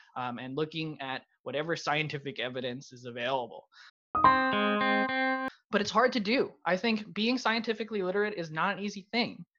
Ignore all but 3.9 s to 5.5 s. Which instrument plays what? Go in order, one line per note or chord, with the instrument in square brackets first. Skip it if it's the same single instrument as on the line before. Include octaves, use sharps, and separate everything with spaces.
[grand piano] D#6
[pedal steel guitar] C4 [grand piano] C6
[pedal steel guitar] G#3
C4
C4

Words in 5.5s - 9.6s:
But it's hard to do. I think being scientifically literate is not an easy thing.